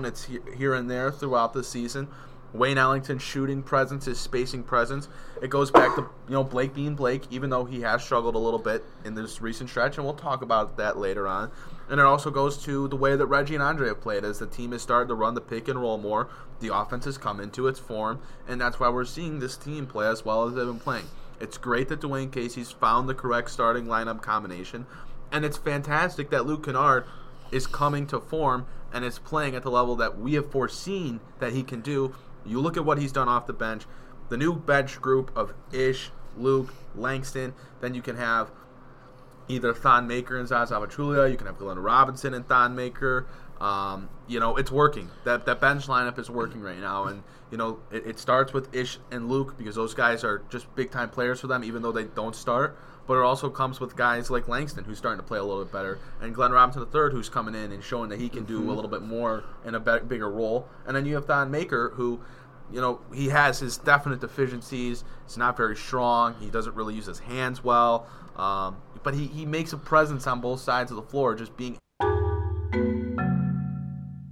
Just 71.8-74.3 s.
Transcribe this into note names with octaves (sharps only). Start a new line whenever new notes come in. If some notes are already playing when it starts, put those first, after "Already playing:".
E2 G2 F#4 G#4 A5 D6
A3 B3 F#4 B4
C#3 F#3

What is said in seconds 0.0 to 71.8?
It's here and there throughout the season. Wayne Ellington's shooting presence, his spacing presence. It goes back to you know Blake being Blake, even though he has struggled a little bit in this recent stretch, and we'll talk about that later on. And it also goes to the way that Reggie and Andre have played as the team has started to run the pick and roll more. The offense has come into its form, and that's why we're seeing this team play as well as they've been playing. It's great that Dwane Casey's found the correct starting lineup combination, and it's fantastic that Luke Kennard is coming to form and is playing at the level that we have foreseen that he can do. You look at what he's done off the bench. The new bench group of Ish, Luke, Langston. Then you can have either Thon Maker and Zaza Pachulia. You can have Glenn Robinson and Thon Maker. Um, you know, it's working. That that bench lineup is working right now, and you know it, it starts with Ish and Luke because those guys are just big time players for them, even though they don't start. But it also comes with guys like Langston, who's starting to play a little bit better, and Glenn Robinson III, who's coming in and showing that he can do a little bit more in a be- bigger role. And then you have Thon Maker, who you know, he has his definite deficiencies. He's not very strong. He doesn't really use his hands well. Um, but he, he makes a presence on both sides of the floor, just being